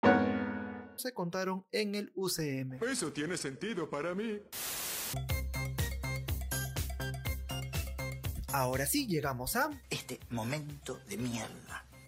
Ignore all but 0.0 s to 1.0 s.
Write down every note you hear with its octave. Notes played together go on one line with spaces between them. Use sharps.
F2 G#2 B3 A#4 C#5 F#5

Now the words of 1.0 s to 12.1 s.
se contaron en el UCM. Eso tiene sentido para mí. Ahora sí, llegamos a... Este momento de mierda.